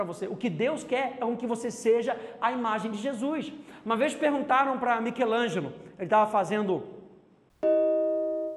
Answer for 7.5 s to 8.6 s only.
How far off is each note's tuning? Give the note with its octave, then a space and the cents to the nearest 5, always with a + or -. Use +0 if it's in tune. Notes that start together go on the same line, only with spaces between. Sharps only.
E4 +0 G4 +0 D#5 +0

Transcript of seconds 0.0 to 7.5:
você. O que Deus quer é um que você seja a imagem de Jesus. Uma vez perguntaram para Michelangelo, ele estava fazendo,